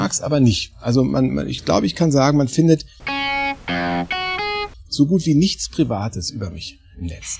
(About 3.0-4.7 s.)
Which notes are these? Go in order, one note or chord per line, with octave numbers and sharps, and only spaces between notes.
C#4
F2
F#4
G#4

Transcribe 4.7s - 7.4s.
so gut wie nichts Privates über mich im Netz.